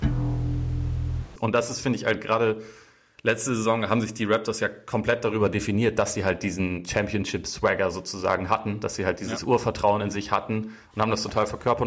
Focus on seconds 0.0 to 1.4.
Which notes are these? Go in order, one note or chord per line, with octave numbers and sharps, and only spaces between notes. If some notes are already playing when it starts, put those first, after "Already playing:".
E1 D4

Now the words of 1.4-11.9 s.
Und das ist, finde ich, halt gerade letzte Saison haben sich die Raptors ja komplett darüber definiert, dass sie halt diesen Championship-Swagger sozusagen hatten, dass sie halt dieses Ja. Urvertrauen in sich hatten und haben das total verkörpert.